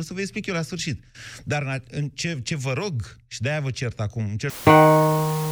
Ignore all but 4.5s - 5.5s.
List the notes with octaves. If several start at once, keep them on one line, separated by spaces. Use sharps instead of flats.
D#3 F#5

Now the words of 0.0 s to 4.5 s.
O să vă explic eu la sfârșit. Dar în, a- în ce, ce vă rog, și de-aia vă cert acum, îmi cer